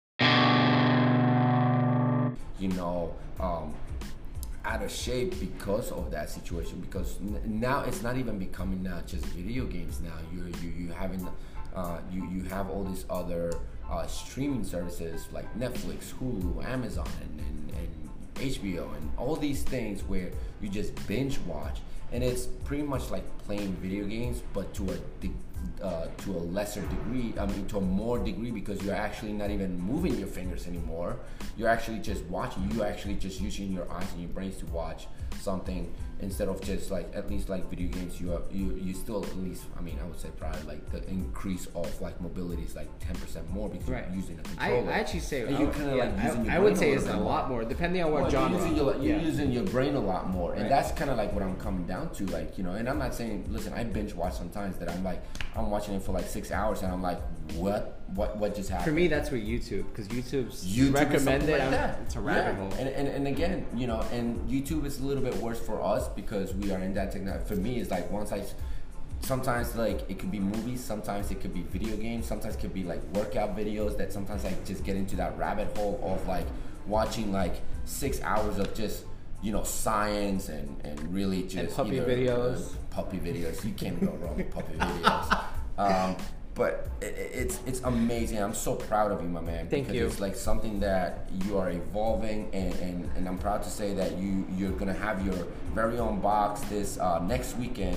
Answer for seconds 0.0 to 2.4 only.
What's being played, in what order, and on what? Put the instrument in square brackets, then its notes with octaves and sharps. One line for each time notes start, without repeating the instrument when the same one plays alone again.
[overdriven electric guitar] B2 D3